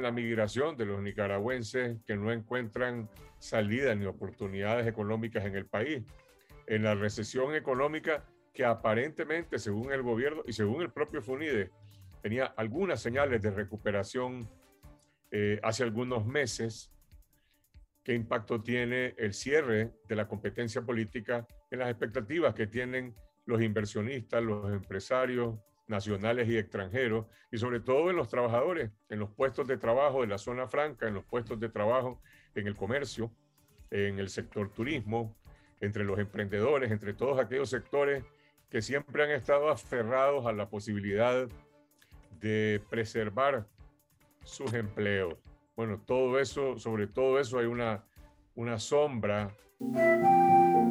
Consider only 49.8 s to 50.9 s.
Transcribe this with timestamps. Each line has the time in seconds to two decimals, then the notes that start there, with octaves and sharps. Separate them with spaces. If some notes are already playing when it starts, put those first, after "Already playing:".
Already playing: C3 A#3
49.95 F4 E5
50.21 F3 G5
50.49 F3
50.74 A#3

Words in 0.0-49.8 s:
la migración de los nicaragüenses que no encuentran salida ni oportunidades económicas en el país? En la recesión económica que aparentemente, según el gobierno y según el propio FUNIDE, tenía algunas señales de recuperación eh, hace algunos meses. ¿Qué impacto tiene el cierre de la competencia política en las expectativas que tienen los inversionistas, los empresarios nacionales y extranjeros, y sobre todo en los trabajadores, en los puestos de trabajo de la zona franca, en los puestos de trabajo en el comercio, en el sector turismo, entre los emprendedores, entre todos aquellos sectores que siempre han estado aferrados a la posibilidad de preservar sus empleos. Bueno, todo eso, sobre todo eso hay una, una sombra